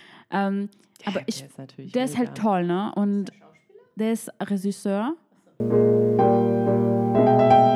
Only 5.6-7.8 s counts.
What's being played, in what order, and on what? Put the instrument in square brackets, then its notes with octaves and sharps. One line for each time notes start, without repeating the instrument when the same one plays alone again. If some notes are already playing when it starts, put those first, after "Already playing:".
Already playing: [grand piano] A#2 G#3
A#2 G#3
A#2 G3 G5
A#2 G3
B2 G#3 E5
G5
E5
G5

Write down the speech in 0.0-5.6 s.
Ähm, aber Ja, ich, der ist natürlich der ist halt toll, ne? Und der ist Regisseur.